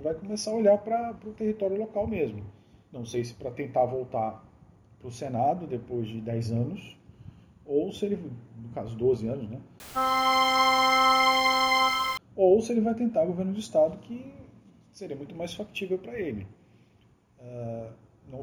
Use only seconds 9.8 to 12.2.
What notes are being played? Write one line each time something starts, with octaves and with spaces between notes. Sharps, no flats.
C4 C6